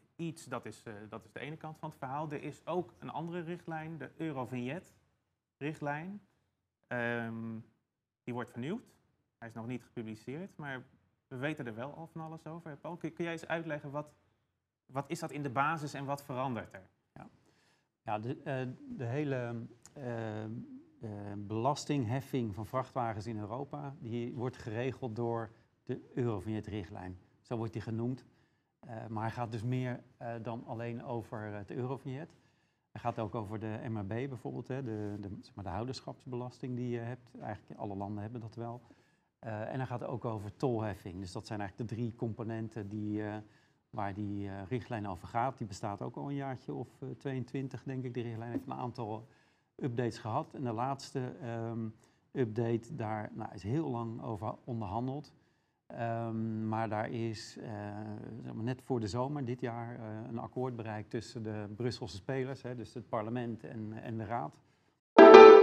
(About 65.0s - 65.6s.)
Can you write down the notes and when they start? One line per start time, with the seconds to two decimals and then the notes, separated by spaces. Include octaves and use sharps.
65.18 E4 G4 A4
65.34 G4 B4